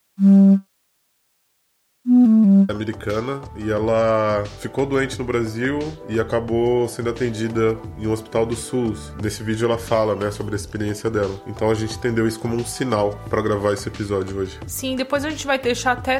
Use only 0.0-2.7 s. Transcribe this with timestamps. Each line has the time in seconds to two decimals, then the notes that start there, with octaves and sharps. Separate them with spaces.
0.19 G3
2.07 B3
2.26 A3
2.44 G3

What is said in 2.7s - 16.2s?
é americana e ela ficou doente no Brasil e acabou sendo atendida em um hospital do SUS. Nesse vídeo ela fala, né, sobre a experiência dela. Então a gente entendeu isso como um sinal para gravar esse episódio hoje. Sim, depois a gente vai deixar até